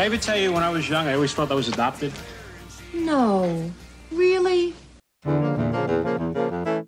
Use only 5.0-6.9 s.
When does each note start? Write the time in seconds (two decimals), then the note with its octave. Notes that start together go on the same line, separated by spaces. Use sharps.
5.25 E2 D3
5.41 C#3 F3 A#3
5.56 E2 A#2
5.72 C#3 F3 A#3
5.87 E2
6.03 C#3 F3 A#3
6.18 E2
6.34 C#3 F3 A#3
6.49 F2
6.65 E3 A3 C#4 E4